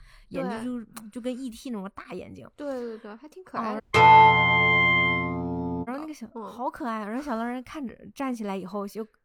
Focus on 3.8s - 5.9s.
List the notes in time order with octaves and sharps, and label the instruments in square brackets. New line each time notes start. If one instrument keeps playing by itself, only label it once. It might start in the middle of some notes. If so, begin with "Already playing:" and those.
[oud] F2 B2 A4 [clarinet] C6